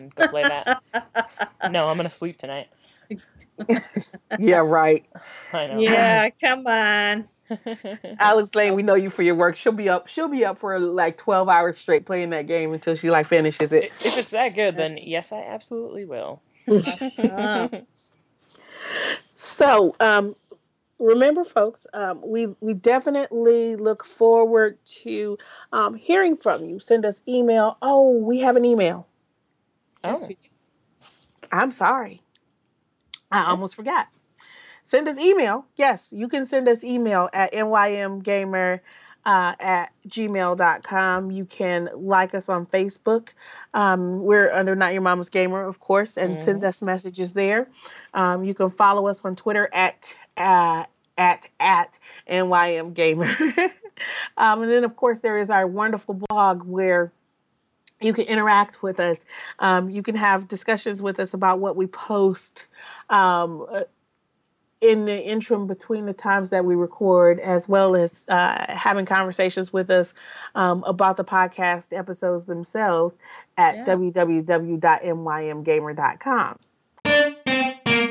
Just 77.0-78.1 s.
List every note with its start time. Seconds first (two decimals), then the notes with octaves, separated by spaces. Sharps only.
77.06 D4
77.47 C4
77.87 A#3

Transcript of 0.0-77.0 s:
and go play that. no, I'm gonna sleep tonight. Yeah, right. I know. Yeah, come on. Alex Layne, we know you for your work. She'll be up. She'll be up for like twelve hours straight playing that game until she like finishes it. if it's that good, then yes, I absolutely will. So, um, remember, folks, um, we we definitely look forward to um, hearing from you. Send us email. Oh, we have an email. Yes, Oh. I'm sorry, I almost forgot. Send us email. Yes, you can send us email at nymgamer uh, at gmail.com. You can like us on Facebook. Um, we're under Not Your Mama's Gamer, of course, and send us messages there. Um, you can follow us on Twitter at uh, at at NYM Gamer. um, and then, of course, there is our wonderful blog where you can interact with us. Um, you can have discussions with us about what we post um, uh, in the interim between the times that we record, as well as uh, having conversations with us um, about the podcast episodes themselves at Yeah. www.nymgamer.com.